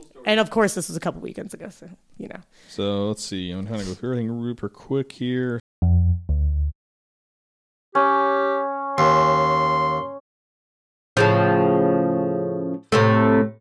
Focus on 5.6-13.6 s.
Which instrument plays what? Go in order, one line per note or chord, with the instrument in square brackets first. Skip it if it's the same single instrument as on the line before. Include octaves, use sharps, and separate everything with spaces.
[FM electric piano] F2
D2
[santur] C#4 [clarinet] G4
[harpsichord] D#2 [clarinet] C6
[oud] A2 C#3 F3
A2 C3 A3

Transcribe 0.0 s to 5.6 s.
And of course, this was a couple weekends ago, so you know. So let's see. I'm trying to go through everything super quick here.